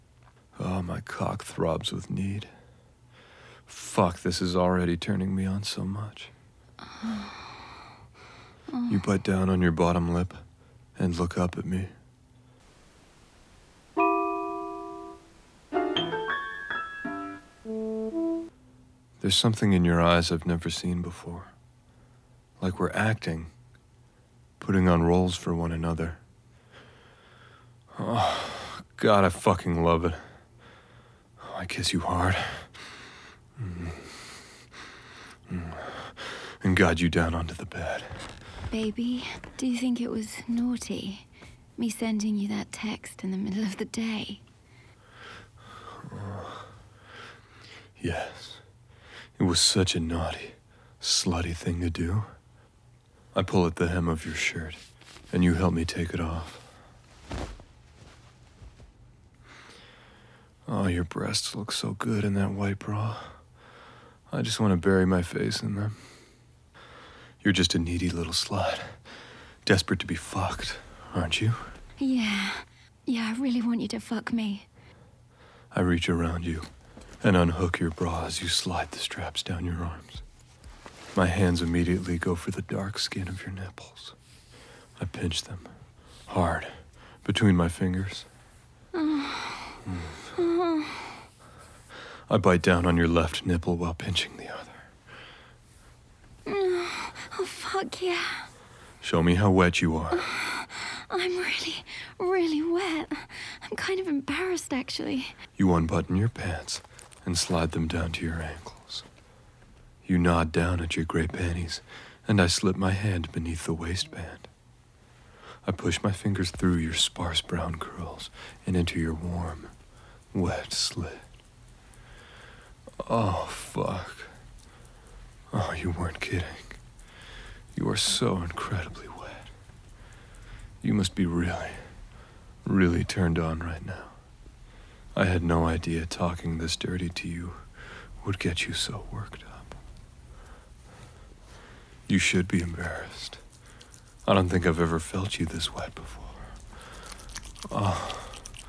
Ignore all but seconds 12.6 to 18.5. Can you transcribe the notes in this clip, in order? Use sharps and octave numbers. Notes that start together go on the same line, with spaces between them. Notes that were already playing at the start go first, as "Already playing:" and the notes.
E4 G4 F5 B5 D6 D#7
D4 D#4 F4 F#4 G#4 F5
A1 E3 F4 G7
A4 G6
C#6 G#6 A6
E6 G#6
G2
A3
E4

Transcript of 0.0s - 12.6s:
Oh, my cock throbs with need. Fuck, this is already turning me on so much. You bite down on your bottom lip and look up at me.